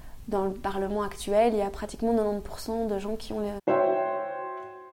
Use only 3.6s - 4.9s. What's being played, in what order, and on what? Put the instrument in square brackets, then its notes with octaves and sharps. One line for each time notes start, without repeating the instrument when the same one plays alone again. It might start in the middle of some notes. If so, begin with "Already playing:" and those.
[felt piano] F#4 C5 C#5 E5 G5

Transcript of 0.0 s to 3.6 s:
dans le Parlement actuel, il y a pratiquement 90% de gens qui ont